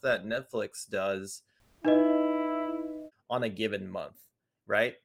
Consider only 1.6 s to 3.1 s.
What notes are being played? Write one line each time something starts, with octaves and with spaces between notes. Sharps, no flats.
D#4 E4 B4 D#5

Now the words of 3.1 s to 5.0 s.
on a given month, right?